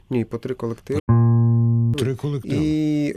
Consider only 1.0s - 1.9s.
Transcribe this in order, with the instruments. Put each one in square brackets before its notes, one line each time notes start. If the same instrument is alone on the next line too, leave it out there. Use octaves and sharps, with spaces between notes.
[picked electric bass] A#2